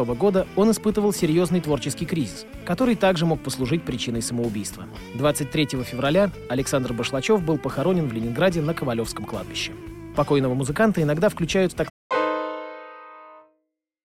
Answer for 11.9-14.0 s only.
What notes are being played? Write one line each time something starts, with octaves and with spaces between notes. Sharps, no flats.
D#4 A4 B4 C5